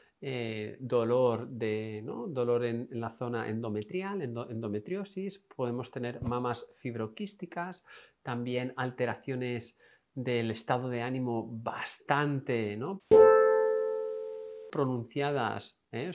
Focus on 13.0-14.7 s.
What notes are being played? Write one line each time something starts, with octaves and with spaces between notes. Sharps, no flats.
A4 C5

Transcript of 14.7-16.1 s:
pronunciadas, ¿eh?